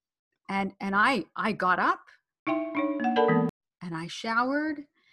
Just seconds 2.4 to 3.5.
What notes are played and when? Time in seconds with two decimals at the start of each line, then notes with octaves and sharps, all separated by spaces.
2.47 D#4 E4 E5 G5 C6
2.75 D4 D#4 C#5
3.00 A#3 F#5
3.16 A4 A#4 D5 F#5 A5 B5
3.28 E3 G#3 A#3 B3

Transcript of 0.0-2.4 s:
and and i i got up